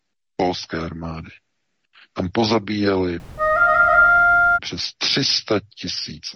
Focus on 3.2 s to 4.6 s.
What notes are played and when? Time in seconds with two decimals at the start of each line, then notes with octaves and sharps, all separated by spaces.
3.39 D#5
3.57 F5
3.68 D#5
3.75 F5
3.89 D#5
3.93 F5